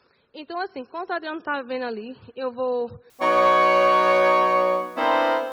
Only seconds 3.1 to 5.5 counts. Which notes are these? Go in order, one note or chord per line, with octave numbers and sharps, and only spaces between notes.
F#3 B3 D#4 C#5
B3 C4 D4 E4 A#4 C5